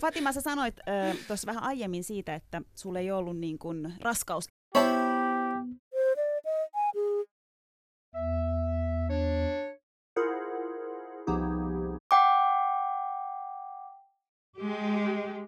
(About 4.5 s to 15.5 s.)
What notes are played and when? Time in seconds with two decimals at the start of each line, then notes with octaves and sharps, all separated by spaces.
4.75 B3 E4 G4 C5 C#5 E5 A5 B5
5.93 C5
6.16 D5
6.45 D#5
6.75 G#5
6.95 G#4
8.15 E2 E5
9.09 D4 C#5
10.16 E4 F4 G#4 A#4 C5 F#5
11.27 C2 F3 B3 D#4 G4 G#4
12.11 F#5 G5 D6
14.59 G#3 G4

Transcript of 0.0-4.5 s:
Fatima, sä sanoit äh, tuossa vähän aiemmin siitä, että sulle ei ollut niin kun, raskaus